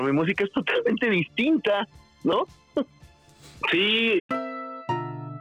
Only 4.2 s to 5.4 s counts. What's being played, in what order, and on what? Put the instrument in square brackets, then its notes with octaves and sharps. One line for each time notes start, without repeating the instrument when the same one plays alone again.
[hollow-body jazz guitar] C4 A#4 [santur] E5
[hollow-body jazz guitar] B2 D3 [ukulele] F4 A#5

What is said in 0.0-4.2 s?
mi música es totalmente distinta, ¿no? Sí,